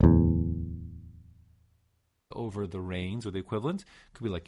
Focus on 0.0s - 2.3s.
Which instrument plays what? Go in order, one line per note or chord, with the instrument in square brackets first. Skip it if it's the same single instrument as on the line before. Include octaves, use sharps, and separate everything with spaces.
[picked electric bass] D1 E2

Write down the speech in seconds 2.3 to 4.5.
over the reins or the equivalent. Could be like,